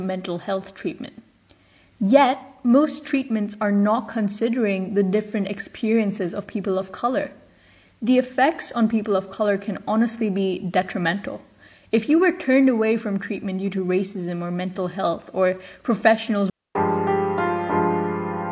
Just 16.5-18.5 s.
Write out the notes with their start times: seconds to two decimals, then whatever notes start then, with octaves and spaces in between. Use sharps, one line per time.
16.75 G2 F3 G#3 G4
17.07 G4
17.38 F4
17.69 G2 F3 G#3 F4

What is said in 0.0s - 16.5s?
mental health treatment. Yet, most treatments are not considering the different experiences of people of color. The effects on people of color can honestly be detrimental. If you were turned away from treatment due to racism or mental health, or professionals